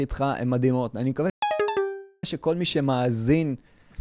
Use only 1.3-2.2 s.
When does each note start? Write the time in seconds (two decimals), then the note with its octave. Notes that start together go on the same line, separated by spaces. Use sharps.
1.42 G#5
1.51 D#5
1.60 G#4
1.68 A5
1.77 G4